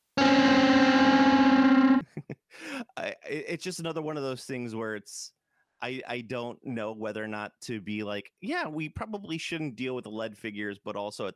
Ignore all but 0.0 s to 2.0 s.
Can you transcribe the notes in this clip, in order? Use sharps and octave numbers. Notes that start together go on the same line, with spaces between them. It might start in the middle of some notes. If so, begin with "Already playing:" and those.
C4 C#4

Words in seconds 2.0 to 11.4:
I, it's just another one of those things where it's I I don't know whether or not to be like, yeah, we probably shouldn't deal with the lead figures, but also at